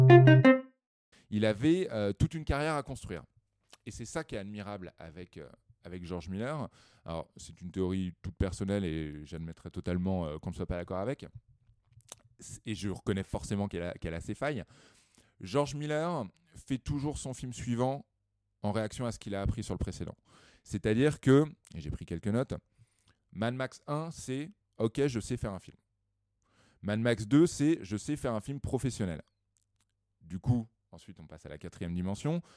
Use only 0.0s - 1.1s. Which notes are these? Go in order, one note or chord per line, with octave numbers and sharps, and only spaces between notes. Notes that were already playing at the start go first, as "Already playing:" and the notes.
Already playing: C3
F4
D#4
C4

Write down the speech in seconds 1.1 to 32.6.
il avait toute une carrière à construire. Et c'est ça qui est admirable avec, avec George Miller. Alors, c'est une théorie toute personnelle et j'admettrai totalement euh, qu'on ne soit pas d'accord avec. Et je reconnais forcément qu'elle a, a ses failles. George Miller fait toujours son film suivant en réaction à ce qu'il a appris sur le précédent. C'est-à-dire que, et j'ai pris quelques notes, Mad Max 1, c'est OK, je sais faire un film. Mad Max 2, c'est je sais faire un film professionnel. Du coup, ensuite, on passe à la quatrième dimension,